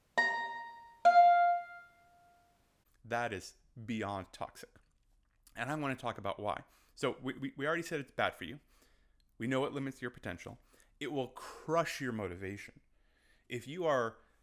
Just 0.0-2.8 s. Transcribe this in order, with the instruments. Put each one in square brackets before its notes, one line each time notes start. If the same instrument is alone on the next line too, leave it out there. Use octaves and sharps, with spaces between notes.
[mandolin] A#5
F5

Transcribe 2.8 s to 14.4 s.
That is beyond toxic. And I want to talk about why. So, we, we, we already said it's bad for you. We know it limits your potential. It will crush your motivation. If you are